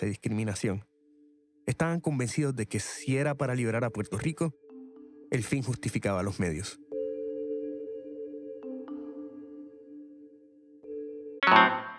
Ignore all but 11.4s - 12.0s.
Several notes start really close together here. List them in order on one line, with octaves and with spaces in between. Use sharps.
C#4 F#3 A2 C4